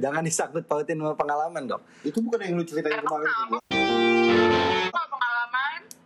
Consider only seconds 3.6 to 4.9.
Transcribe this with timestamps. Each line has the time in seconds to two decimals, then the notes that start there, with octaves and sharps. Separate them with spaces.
3.71 C2 G4
3.88 A#2
4.29 G2 A4
4.50 F#2 C4
4.69 F#3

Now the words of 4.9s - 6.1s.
kalau pengalaman